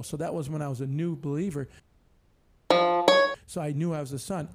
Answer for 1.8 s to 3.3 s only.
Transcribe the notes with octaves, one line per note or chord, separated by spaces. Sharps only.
F3
C#5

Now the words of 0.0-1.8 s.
So that was when I was a new believer.